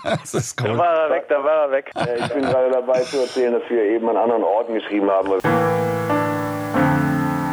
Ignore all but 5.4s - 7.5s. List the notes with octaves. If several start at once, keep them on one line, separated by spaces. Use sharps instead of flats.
A2 E3 A#3
D4
F2 D3 A3 C4